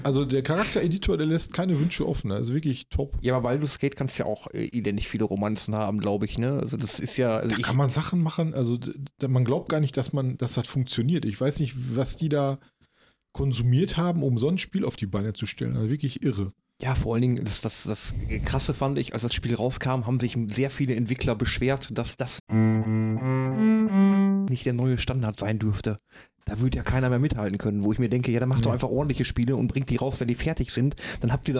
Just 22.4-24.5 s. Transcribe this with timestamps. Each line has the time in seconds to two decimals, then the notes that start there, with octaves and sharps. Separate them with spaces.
22.51 A2
22.86 A2
23.21 C3
23.56 A3
23.91 G3